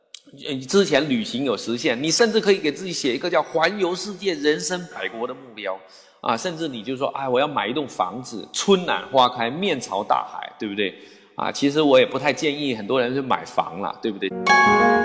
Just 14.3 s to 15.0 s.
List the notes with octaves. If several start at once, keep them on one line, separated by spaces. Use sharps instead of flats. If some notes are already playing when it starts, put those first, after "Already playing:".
Already playing: F#3 A#3
G#5 C#6
G#3
A#3